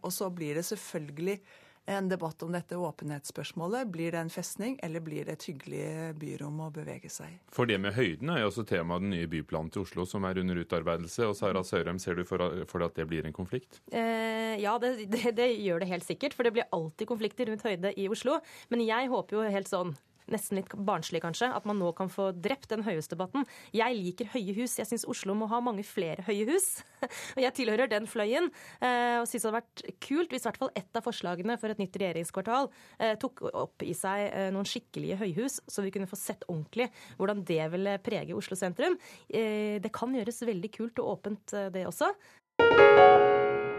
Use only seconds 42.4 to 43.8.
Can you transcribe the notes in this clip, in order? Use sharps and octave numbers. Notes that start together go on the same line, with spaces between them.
A#4
A#4
G#4 C#5
C#5 F#5
C#5 F#5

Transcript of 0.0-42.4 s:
Og så blir det selvfølgelig en debatt om dette åpenhetsspørsmålet. Blir det en festning, eller blir det et hyggelig byrom å bevege seg i? For det med høyden er jo også tema av den nye byplanen til Oslo, som er under utarbeidelse. Og Sara Sørheim, ser du for deg at det blir en konflikt? Eh, ja, det, det, det gjør det helt sikkert. For det blir alltid konflikter rundt høyde i Oslo. Men jeg håper jo helt sånn nesten litt barnslig kanskje, at man nå kan få drept den høyhusdebatten. Jeg liker høye hus. Jeg syns Oslo må ha mange flere høye hus. Og jeg tilhører den fløyen. Eh, og syns det hadde vært kult hvis i hvert fall ett av forslagene for et nytt regjeringskvartal eh, tok opp i seg eh, noen skikkelige høyhus, så vi kunne få sett ordentlig hvordan det ville prege Oslo sentrum. Det kan gjøres veldig kult og åpent, det også.